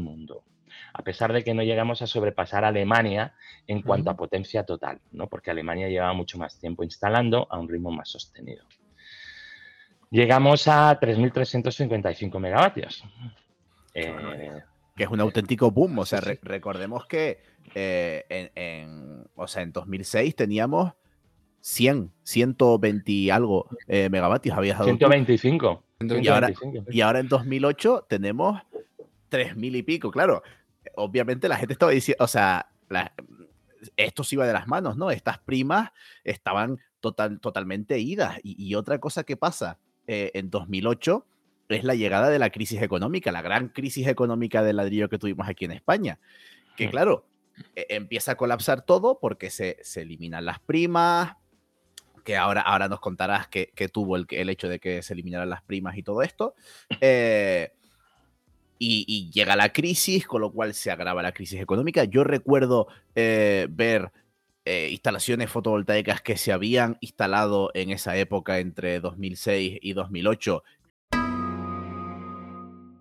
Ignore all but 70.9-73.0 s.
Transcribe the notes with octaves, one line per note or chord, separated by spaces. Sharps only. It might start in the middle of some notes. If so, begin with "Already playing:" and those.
F#2 F3 G#3 B3 E4 D#6